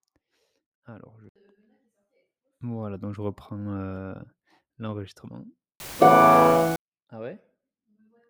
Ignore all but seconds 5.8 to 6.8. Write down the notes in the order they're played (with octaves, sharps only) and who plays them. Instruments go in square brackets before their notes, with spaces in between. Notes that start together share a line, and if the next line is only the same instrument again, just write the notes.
[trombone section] A2 C#3 B3 [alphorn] E3 [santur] F#5 [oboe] D6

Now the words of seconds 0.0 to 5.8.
Alors voilà, donc je reprends, heu, l'enregistrement.